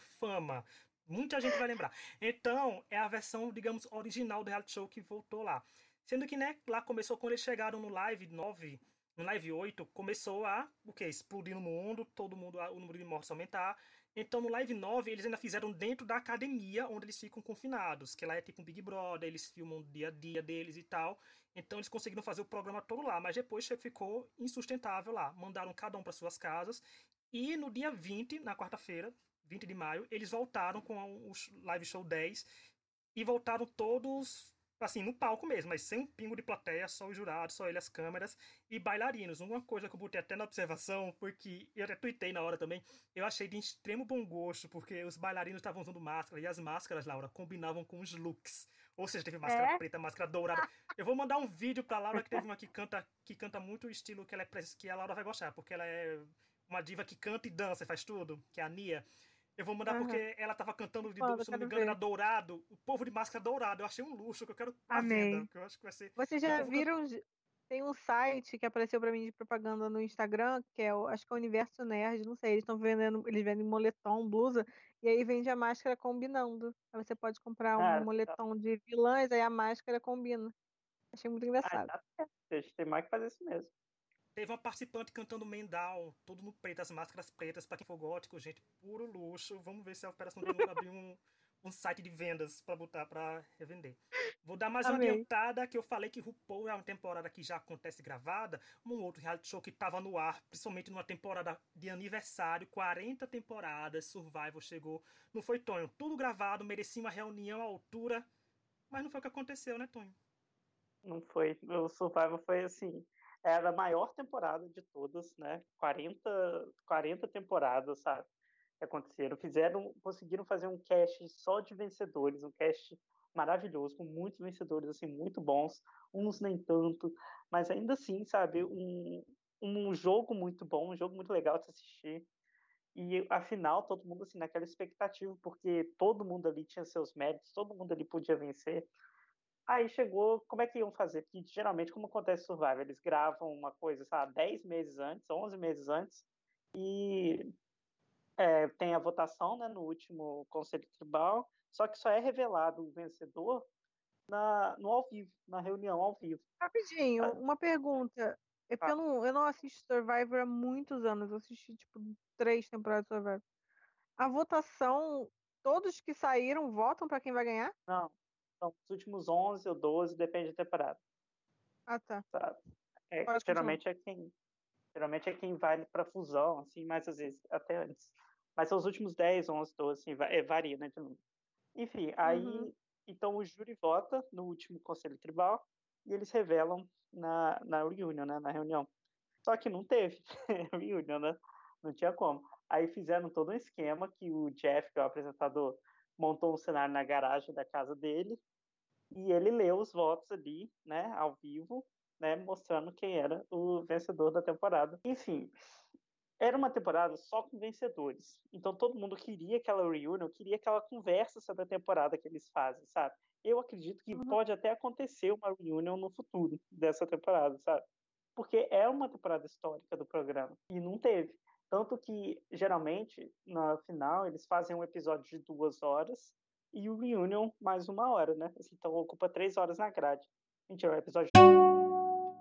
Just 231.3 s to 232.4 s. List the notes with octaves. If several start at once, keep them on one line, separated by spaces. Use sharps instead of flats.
F#4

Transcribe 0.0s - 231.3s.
Fama. Muita gente vai lembrar. Então, é a versão, digamos, original do reality show que voltou lá. Sendo que, né, lá começou quando eles chegaram no Live 9, no Live 8, começou a, o quê? Explodir no mundo, todo mundo, o número de mortes aumentar. Então no Live 9 eles ainda fizeram dentro da academia onde eles ficam confinados, que lá é tipo um Big Brother, eles filmam o dia a dia deles e tal. Então eles conseguiram fazer o programa todo lá, mas depois ficou insustentável lá. Mandaram cada um para suas casas e no dia 20, na quarta-feira, 20 de maio, eles voltaram com o Live Show 10 e voltaram todos assim, no palco mesmo, mas sem um pingo de plateia, só os jurados, só ele, as câmeras e bailarinos. Uma coisa que eu botei até na observação foi que, eu até tuitei na hora também, eu achei de extremo bom gosto, porque os bailarinos estavam usando máscara e as máscaras, Laura, combinavam com os looks. Ou seja, teve máscara é? preta, máscara dourada. Eu vou mandar um vídeo pra Laura que teve uma que canta, que canta muito o estilo que ela é que a Laura vai gostar, porque ela é uma diva que canta e dança e faz tudo, que é a Nia. Eu vou mandar uhum. porque ela tava cantando de Mano, se não me engano, ver. era dourado. O povo de máscara dourado. Eu achei um luxo que eu quero a venda. Que eu acho que vai ser. Vocês já viram? Tem um site que apareceu para mim de propaganda no Instagram, que é o, acho que é o Universo Nerd, não sei, eles estão vendendo, eles vendem moletom, blusa, e aí vende a máscara combinando. Aí você pode comprar um ah, tá. moletom tá. de vilãs, aí a máscara combina. Achei muito engraçado. Ah, tá Tem mais que fazer isso mesmo. Teve uma participante cantando Mendal, todo no preto, as máscaras pretas, pra quem for gótico, gente, puro luxo. Vamos ver se a Operação Denúncia abrir um, um site de vendas para botar para revender. Vou dar mais Amei. uma adiantada que eu falei que RuPaul é uma temporada que já acontece gravada, um outro reality show que estava no ar, principalmente numa temporada de aniversário, 40 temporadas, Survival chegou. Não foi, Tonho? Tudo gravado, merecia uma reunião à altura, mas não foi o que aconteceu, né, Tonho? Não foi. O Survival foi assim era a maior temporada de todas, né? 40, 40 temporadas, sabe? Que aconteceram. Fizeram, conseguiram fazer um cast só de vencedores, um cast maravilhoso, com muitos vencedores, assim, muito bons, uns nem tanto, mas ainda assim, sabe? Um, um jogo muito bom, um jogo muito legal de assistir. E afinal, todo mundo assim naquela expectativa, porque todo mundo ali tinha seus méritos, todo mundo ali podia vencer. Aí chegou, como é que iam fazer? Porque geralmente, como acontece no Survivor, eles gravam uma coisa, sabe, 10 meses antes, 11 meses antes, e é, tem a votação né, no último Conselho Tribal, só que só é revelado o vencedor na, no ao vivo, na reunião ao vivo. Rapidinho, ah. uma pergunta. É ah. eu, não, eu não assisto Survivor há muitos anos, eu assisti tipo três temporadas de Survivor. A votação, todos que saíram votam para quem vai ganhar? Não, são os últimos 11 ou 12, depende da temporada. Ah, tá. Sabe? É, geralmente é quem geralmente é quem vai para fusão, assim, mas às vezes até antes. Mas são os últimos 10, 11, 12, assim, é, varia, né? Enfim, aí uhum. então o júri vota no último conselho tribal e eles revelam na, na reunião, né? Na reunião. Só que não teve reunião, né? Não tinha como. Aí fizeram todo um esquema que o Jeff, que é o apresentador, montou um cenário na garagem da casa dele e ele leu os votos ali, né, ao vivo, né, mostrando quem era o vencedor da temporada. Enfim, era uma temporada só com vencedores. Então todo mundo queria aquela reunião, queria aquela conversa sobre a temporada que eles fazem, sabe? Eu acredito que uhum. pode até acontecer uma reunião no futuro dessa temporada, sabe? Porque é uma temporada histórica do programa e não teve. Tanto que, geralmente, na final, eles fazem um episódio de duas horas e o Reunion mais uma hora, né? Assim, então ocupa três horas na grade. A gente um episódio